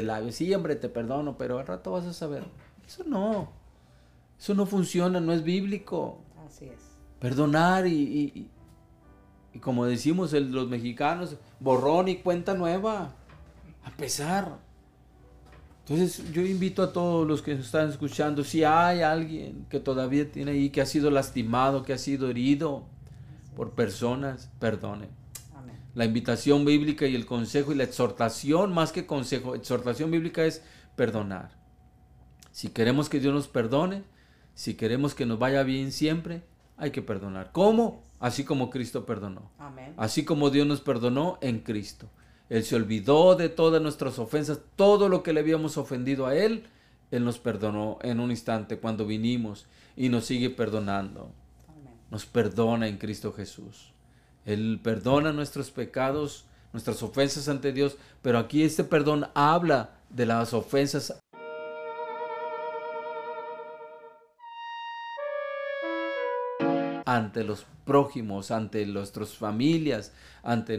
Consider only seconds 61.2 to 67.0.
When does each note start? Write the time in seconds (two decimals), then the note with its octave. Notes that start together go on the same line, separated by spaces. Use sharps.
61.36 A#4 D#5
64.41 A#5
65.19 C#5 D5
65.83 E4
66.16 B4
66.60 E3 A#3 C#4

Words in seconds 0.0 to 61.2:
labios. Sí, hombre, te perdono, pero al rato vas a saber. Eso no. Eso no funciona, no es bíblico. Así es. Perdonar y, y, como decimos los mexicanos, borrón y cuenta nueva. A pesar. Entonces yo invito a todos los que están escuchando, si hay alguien que todavía tiene ahí, que ha sido lastimado, que ha sido herido por personas, perdone. La invitación bíblica y el consejo y la exhortación, más que consejo, exhortación bíblica es perdonar. Si queremos que Dios nos perdone, si queremos que nos vaya bien siempre, hay que perdonar. ¿Cómo? Así como Cristo perdonó. Así como Dios nos perdonó en Cristo. Él se olvidó de todas nuestras ofensas, todo lo que le habíamos ofendido a Él, Él nos perdonó en un instante cuando vinimos y nos sigue perdonando. Nos perdona en Cristo Jesús. Él perdona nuestros pecados, nuestras ofensas ante Dios, pero aquí este perdón habla de las ofensas